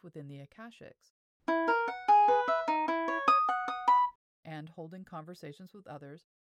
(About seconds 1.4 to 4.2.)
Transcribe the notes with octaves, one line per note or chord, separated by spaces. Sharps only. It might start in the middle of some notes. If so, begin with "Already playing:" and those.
E4
A#4
F#5
G#4
B4
E5
D#4
E4
C#5
D#6
F#5
D#6
B5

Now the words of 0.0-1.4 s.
within the Akashics,